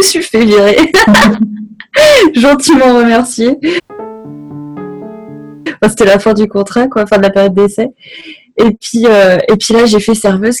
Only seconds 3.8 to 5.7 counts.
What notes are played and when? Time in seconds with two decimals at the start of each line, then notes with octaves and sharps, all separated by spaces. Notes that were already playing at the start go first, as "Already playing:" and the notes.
3.90 G#4
3.99 A3 A4
4.25 D3
4.50 D3
4.76 F#3 G#4
5.02 A3
5.28 D3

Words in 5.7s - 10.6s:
C'était la fin du contrat, quoi, fin de la période d'essai. Et puis, euh, et puis là, j'ai fait serveuse